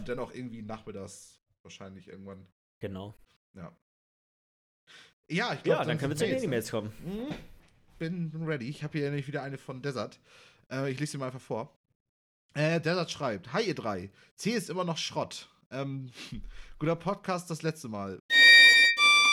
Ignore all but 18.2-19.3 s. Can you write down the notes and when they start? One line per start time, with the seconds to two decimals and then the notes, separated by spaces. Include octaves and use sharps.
18.33 A#6 D7
18.99 D6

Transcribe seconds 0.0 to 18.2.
Und dann auch irgendwie nachmittags wahrscheinlich irgendwann. Genau. Ja. Ja, ich glaube, Ja, dann können wir zu den E-Mails kommen. Mhm. Bin bin ready. Ich habe hier nämlich wieder eine von Desert. Äh, ich lese sie mal einfach vor. Äh, Desert schreibt: Hi, ihr drei. C ist immer noch Schrott. Ähm, guter Podcast das letzte Mal.